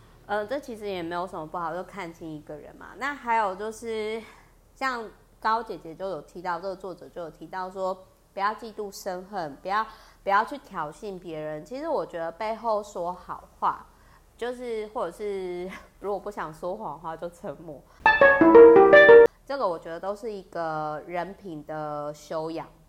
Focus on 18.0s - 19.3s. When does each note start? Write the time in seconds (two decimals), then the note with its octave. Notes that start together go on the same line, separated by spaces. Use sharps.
18.06 A5
18.21 C#5
18.41 E4
18.55 A#4
18.76 G4
18.93 D5
19.09 A#4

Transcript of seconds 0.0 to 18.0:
呃，这其实也没有什么不好，就看清一个人嘛。那还有就是，像高姐姐就有提到，这个作者就有提到说，不要嫉妒生恨，不要不要去挑衅别人。其实我觉得背后说好话，就是或者是如果不想说谎话就沉默，